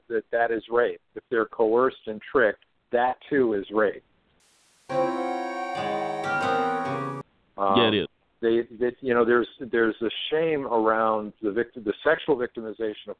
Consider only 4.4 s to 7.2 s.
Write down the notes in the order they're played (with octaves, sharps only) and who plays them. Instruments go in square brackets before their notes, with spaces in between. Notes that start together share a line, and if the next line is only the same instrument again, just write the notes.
[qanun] C4 E4 F4 [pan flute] C5 [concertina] C#5 G5 A#5
[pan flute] F#5
[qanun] D#3 E4 [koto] G#3 D5
[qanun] B3 B4 E5 [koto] G4 [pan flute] F6
[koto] E3 B3 C4 [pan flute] A#4 [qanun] C5
[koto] C#3 [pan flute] G4 [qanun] C#6